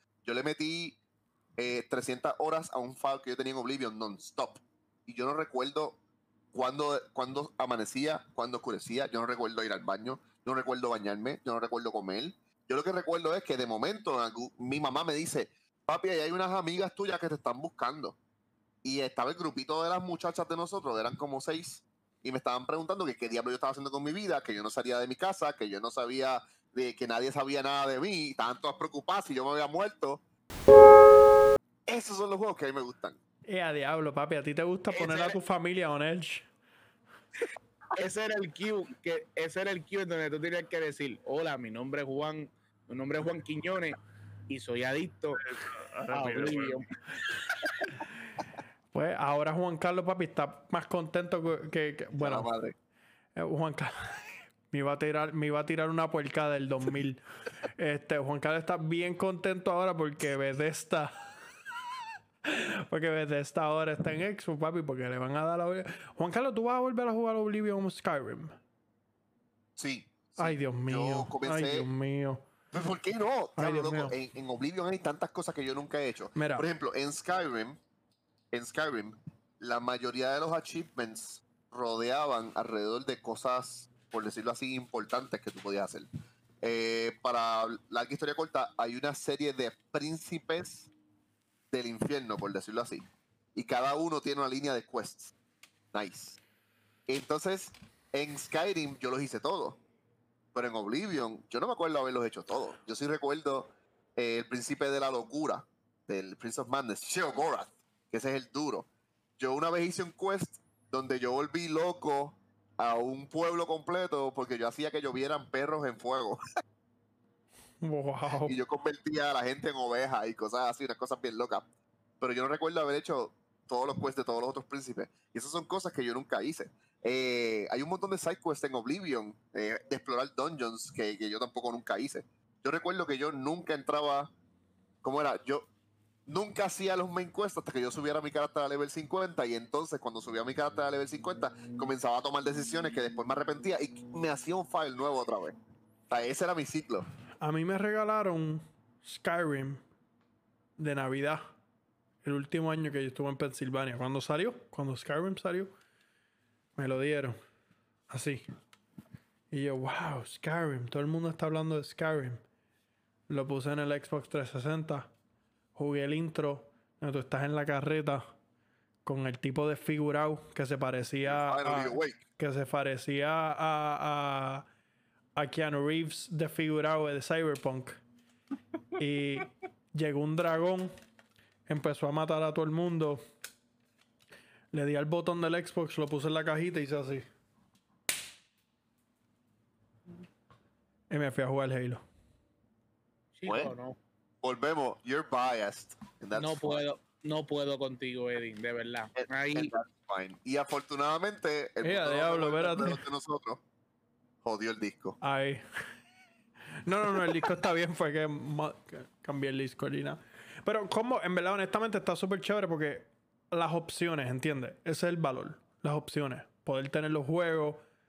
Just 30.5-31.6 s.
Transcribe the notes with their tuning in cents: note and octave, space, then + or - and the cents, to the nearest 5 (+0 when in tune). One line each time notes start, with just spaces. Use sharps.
G#4 +25 C#5 -35